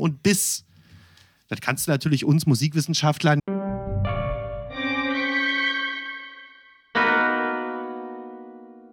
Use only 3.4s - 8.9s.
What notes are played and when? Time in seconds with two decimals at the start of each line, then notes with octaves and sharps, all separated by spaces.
3.48 G3
3.69 B1
3.87 G1 C3
4.05 A2 C#3 D5 F5 C#6
4.72 C4 C#4 C5 D6 A#6
5.13 C#6 G6 B6
6.95 A#3 B3 D#4 F#4 A#4 B4